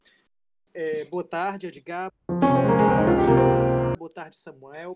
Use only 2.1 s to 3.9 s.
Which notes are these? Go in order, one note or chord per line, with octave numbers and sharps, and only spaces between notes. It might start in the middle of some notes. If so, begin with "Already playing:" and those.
F3
C#4
C3
C4
G#3
F3 A#3
G#3
C#2 C4
D#4
C#2 F4
G4
C3 A#3
C4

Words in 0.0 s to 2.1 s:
É, boa tarde, Edgar.